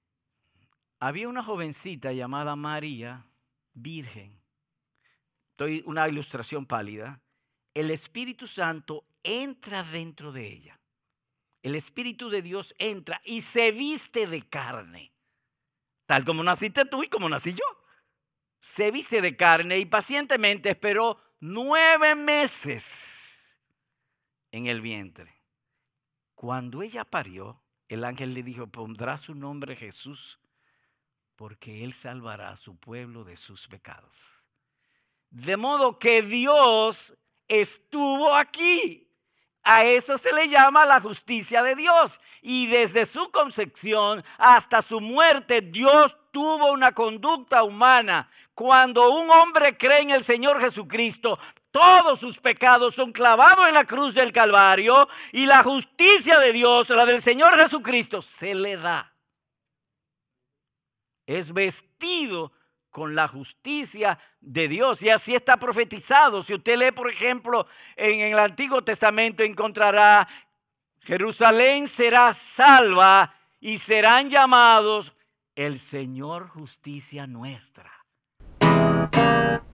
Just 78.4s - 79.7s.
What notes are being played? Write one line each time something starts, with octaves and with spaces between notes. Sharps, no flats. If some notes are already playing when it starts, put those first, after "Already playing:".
E2 C3 E3 G#3
E2 C#3 G3 A#3